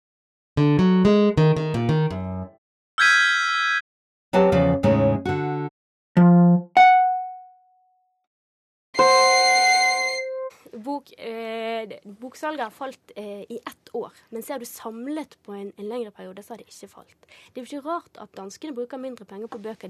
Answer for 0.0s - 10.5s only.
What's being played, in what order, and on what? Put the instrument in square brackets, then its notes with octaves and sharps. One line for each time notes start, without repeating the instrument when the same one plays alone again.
[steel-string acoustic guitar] D3
F#3
G#3
D#3
D#3
A#2
D#3
F#2
[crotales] E6 F6 G6 G#6 B6 D#7
[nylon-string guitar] F#3 C4 G4 B4 F#5 A5
E2 C#3 F3 D5 F5
E2 A2 C#3 G#3 D#4
D3 F#4
[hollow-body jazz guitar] F3
F#5
[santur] C5 [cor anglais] F#5 [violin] C7